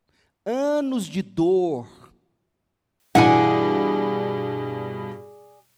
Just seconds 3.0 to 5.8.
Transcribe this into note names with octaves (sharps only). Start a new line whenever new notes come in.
G2 B2 E3 G3 G#4 D5 F#5 G#5